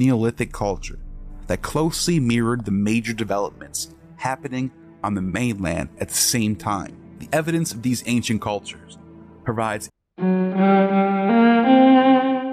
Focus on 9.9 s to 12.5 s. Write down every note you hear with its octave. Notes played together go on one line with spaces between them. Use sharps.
F#3
G3
G3
A#3
C4